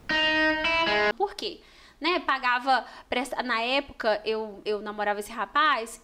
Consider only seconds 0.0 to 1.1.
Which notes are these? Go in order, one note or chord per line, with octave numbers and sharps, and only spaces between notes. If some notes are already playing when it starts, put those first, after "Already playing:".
D#4
E4
G#3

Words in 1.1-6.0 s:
Por quê? Né, pagava. Na época, eu, eu namorava esse rapaz,